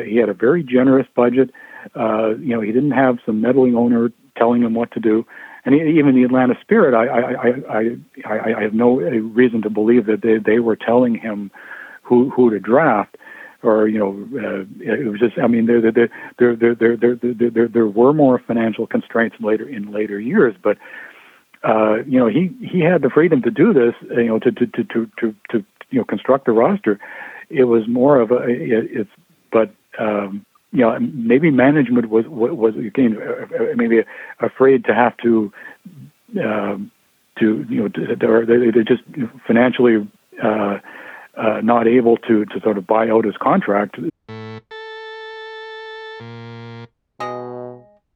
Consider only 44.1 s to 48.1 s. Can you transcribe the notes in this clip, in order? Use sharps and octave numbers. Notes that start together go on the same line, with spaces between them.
A2
A4
A#2
B2 G#3 D#5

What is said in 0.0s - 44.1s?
he had a very generous budget. Uh, you know, he didn't have some meddling owner telling him what to do. And even the Atlanta Spirit, I I, I, I, I have no reason to believe that they, they were telling him who who to draft or you know, uh, it was just. I mean, there there there there there there there were more financial constraints later in later years, but uh, you know, he he had the freedom to do this. You know, to to to to to, to you know construct a roster. It was more of a it, it's, but um, you know, maybe management was was again maybe afraid to have to. Um, to you know, they, they're just financially uh, uh, not able to to sort of buy out his contract,